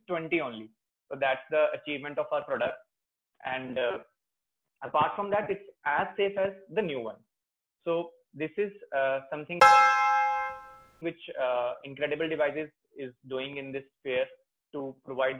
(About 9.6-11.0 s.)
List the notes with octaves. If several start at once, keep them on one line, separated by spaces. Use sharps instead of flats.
C5 G#5 E6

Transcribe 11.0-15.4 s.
which uh, Incredible Devices is doing in this sphere to provide